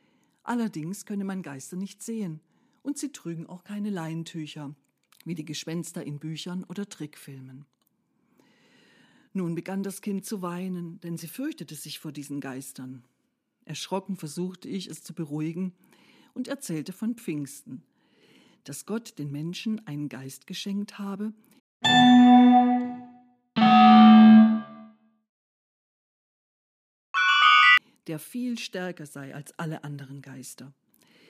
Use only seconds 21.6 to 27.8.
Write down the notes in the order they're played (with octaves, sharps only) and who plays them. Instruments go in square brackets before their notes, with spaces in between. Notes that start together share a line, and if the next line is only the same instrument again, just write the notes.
[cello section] B3 [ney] F#5 [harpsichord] A5
[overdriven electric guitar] A3 F#5
[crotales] C#6 E6 F#6 D7
D6 F#6 F#7
D#6 C#7 D7 F7 G7
B6 D7 F7